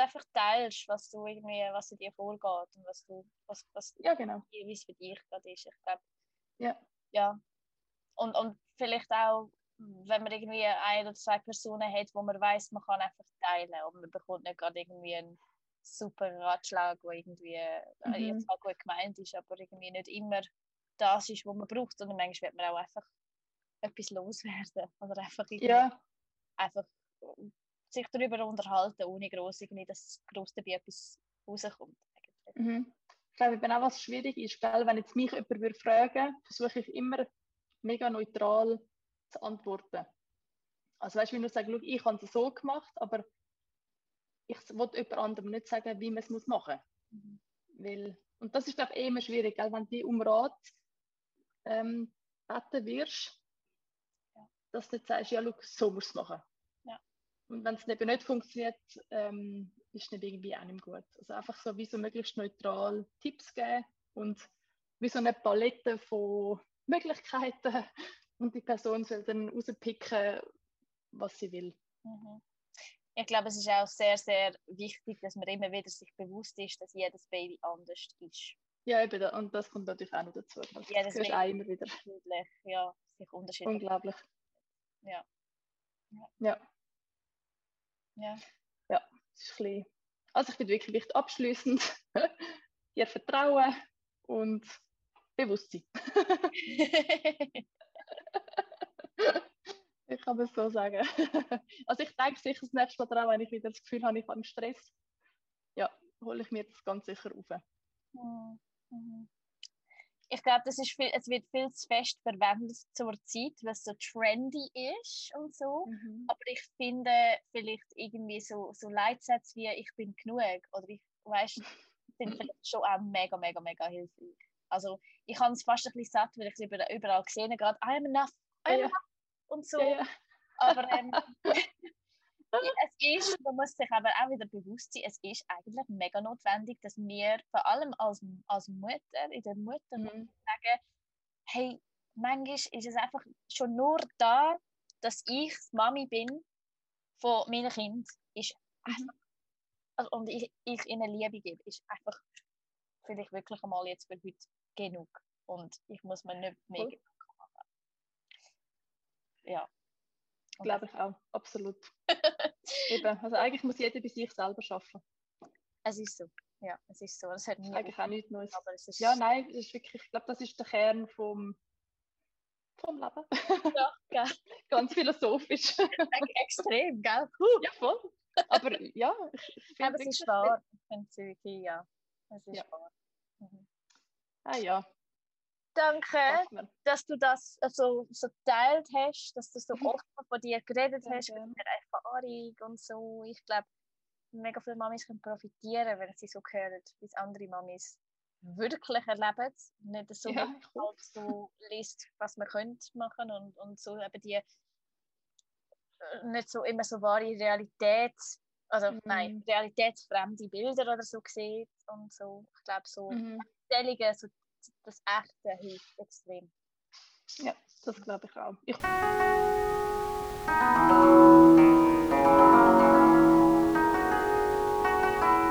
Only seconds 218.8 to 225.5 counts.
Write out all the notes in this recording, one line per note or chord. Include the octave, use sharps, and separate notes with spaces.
F#4
G#4
F#4
D#4
B3
E3
F#3
E3
D#3
C#3
E3
F#3
A#3
F#3
E3
C#4
C#4
D#4
F#4
G#4
F#4
F#4
E4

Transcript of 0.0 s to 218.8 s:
einfach teilst, was du irgendwie, was in dir vorgeht und was du, was, was ja, genau. wie es für dich gerade ist. Ich glaube, ja. ja. Und, und vielleicht auch, wenn man irgendwie ein oder zwei Personen hat, wo man weiß, man kann einfach teilen und man bekommt nicht gerade irgendwie einen super Ratschlag, der irgendwie äh, mhm. jetzt auch gut gemeint ist, aber irgendwie nicht immer das ist, was man braucht, sondern manchmal wird man auch einfach etwas loswerden. Oder einfach, ja. einfach sich darüber unterhalten, ohne gross irgendwie, dass gross dabei etwas rauskommt. Mhm. Ich glaube, wenn auch was schwierig ist, gell? wenn jetzt mich jemand würde fragen versuche ich immer mega neutral zu antworten. Also weißt du, wenn du sagst, ich habe es so gemacht, aber ich will jemand anderem nicht sagen, wie man es machen muss. Mhm. Weil, und das ist, glaube ich, eh immer schwierig, gell? wenn du um Rat ähm, beten wirst, dass du nicht sagst, ja, schau, so musst du es machen. Ja. Und wenn es eben nicht funktioniert, ähm, ist es irgendwie auch nicht gut. Also einfach so wie so möglichst neutral Tipps geben und wie so eine Palette von Möglichkeiten und die Person soll dann rauspicken, was sie will. Mhm. Ich glaube, es ist auch sehr, sehr wichtig, dass man immer wieder sich bewusst ist, dass jedes Baby anders ist. Ja, eben, und das kommt natürlich auch noch dazu. Das jedes Baby auch immer wieder. Ja, sich unterschiedlich. Unglaublich. Ja. Ja. Ja. Ja, das ist ein bisschen... Also ich bin wirklich abschließend ihr Vertrauen und Bewusstsein. ich kann es so sagen. Also ich denke sicher das nächste Mal daran, wenn ich wieder das Gefühl habe, ich habe Stress, ja, hole ich mir das ganz sicher auf. Mhm. ich glaube, das ist viel, es wird viel zu fest verwendet zur Zeit, was so trendy ist und so. Mhm. Aber ich finde vielleicht irgendwie so, so Leitsätze wie ich bin genug oder ich weiß, sind vielleicht schon auch mega, mega, mega hilfreich. Also ich habe es fast ein bisschen satt, weil ich es überall gesehen habe, gerade I'm enough, I'm enough und so. Ja, ja. Aber ähm, es ist, man muss sich aber auch wieder bewusst sein, es ist eigentlich mega notwendig, dass wir vor allem als, als Mutter, in der Mutter mhm. sagen, hey, manchmal ist es einfach schon nur da, dass ich Mami bin von meinem Kind, ist einfach also, und ich, ich ihnen Liebe gebe, ist einfach vielleicht wirklich einmal jetzt für heute genug. Und ich muss mir nicht mehr cool. Gedanken machen. Ja. Glaube ich auch, absolut. Eben, also eigentlich muss jeder bei sich selber arbeiten. Es ist so. Ja, es ist so. Das hat eigentlich auch nichts Neues. Aber es ist ja, nein, das ist wirklich, ich glaube, das ist der Kern vom, vom Leben. Ja, gell. Ganz philosophisch. Extrem, gell? Uh. Ja, voll. Aber ja, ich, ich finde es ist wahr. Ich finde es wirklich, ja. Es ist ja. wahr. Mhm. Ah ja. Danke, dass du das also, so geteilt hast, dass du so mhm. offen von dir geredet ja, hast, mit der Erfahrung und so. Ich glaube, mega viele Mamis können profitieren, wenn sie so hören, wie es andere Mamis wirklich erleben. Nicht so, ja, halt so liest, was man könnte machen und, und so eben die äh, nicht so immer so wahre Realität, also mhm. nein, realitätsfremde Bilder oder so sieht und so. Ich glaube, so mhm. Stellungen, so das Echte hilft extrem. Ja, das glaube ich auch. Ich